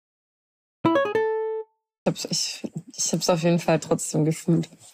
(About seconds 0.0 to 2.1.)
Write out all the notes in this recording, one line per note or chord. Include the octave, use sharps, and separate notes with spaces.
E4
C#5
G#4
A4